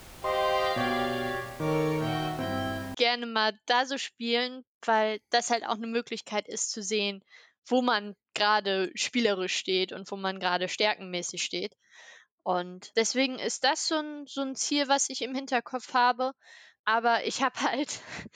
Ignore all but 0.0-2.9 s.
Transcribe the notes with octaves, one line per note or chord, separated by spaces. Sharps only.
G4 C5 D#5 F5 G5 C6
B2 G4 C#5 D5
D#3 A4 A#4 C#5 D6
A#2 F#4 E5 G5
G2 C4 E4 G5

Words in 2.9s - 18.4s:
gerne mal da so spielen, weil das halt auch eine Möglichkeit ist zu sehen, wo man gerade spielerisch steht und wo man gerade stärkenmäßig steht. Und deswegen ist das so ein, so ein Ziel, was ich im Hinterkopf habe. Aber ich habe halt